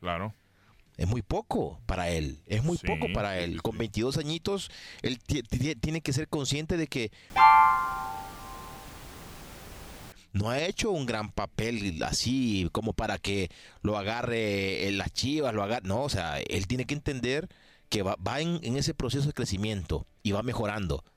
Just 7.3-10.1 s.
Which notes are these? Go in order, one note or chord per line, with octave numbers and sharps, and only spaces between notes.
G5 A5 C6 D6 F6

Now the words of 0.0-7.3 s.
Claro. Es muy poco para él, es muy Sí, poco para sí, él. Con 22 añitos, él ti- ti- tiene que ser consciente de que